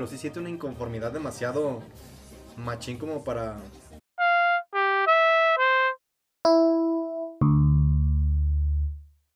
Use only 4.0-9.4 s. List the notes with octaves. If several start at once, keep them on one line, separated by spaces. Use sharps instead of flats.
F5
G4
E5
C5
E4
D2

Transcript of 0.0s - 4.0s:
sí siente una inconformidad demasiado machín como para...